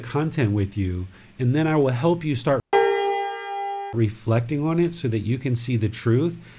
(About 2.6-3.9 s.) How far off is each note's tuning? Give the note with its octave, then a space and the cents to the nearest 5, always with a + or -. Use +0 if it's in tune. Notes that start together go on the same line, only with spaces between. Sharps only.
G4 +30 A#4 -30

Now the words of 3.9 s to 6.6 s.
reflecting on it so that you can see the truth.